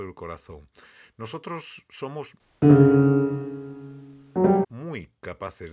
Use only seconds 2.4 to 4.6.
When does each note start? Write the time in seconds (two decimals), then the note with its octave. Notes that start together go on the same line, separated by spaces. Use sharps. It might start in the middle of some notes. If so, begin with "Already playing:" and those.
2.62 D3
2.70 C#3
4.36 F#3
4.44 G3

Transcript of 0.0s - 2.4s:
el corazón. Nosotros somos